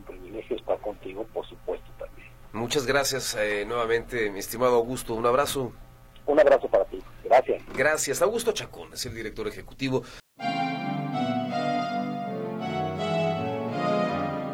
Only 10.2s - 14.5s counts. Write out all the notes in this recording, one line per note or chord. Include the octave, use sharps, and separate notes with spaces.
C#3 E3 A3 C4 F5 G5
D3 G3 C4
A#2 F#3 B3 E5 F#5
D3 F#3 B3 D#5 F5
D3 G3 B3
C3 F3 A3 C#4
F#2 D#3 F#3 E5 F#5
G2 E3 G#3 E5 F#5
A#2 F#3 A3 C#4
D3 F3 G#3 B3 D#5 F5
F2 D3 G3